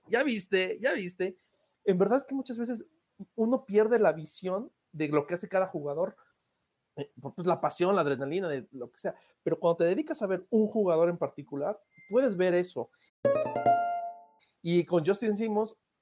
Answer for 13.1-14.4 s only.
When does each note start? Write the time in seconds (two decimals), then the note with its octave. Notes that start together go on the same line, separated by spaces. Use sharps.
13.25 C#5
13.35 D#5
13.45 A5
13.55 F5
13.66 F5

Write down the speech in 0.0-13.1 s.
¿Ya viste? ¿Ya viste? En verdad es que muchas veces uno pierde la visión de lo que hace cada jugador pues, la pasión, la adrenalina, de lo que sea. Pero cuando te dedicas a ver un jugador en particular, puedes ver eso.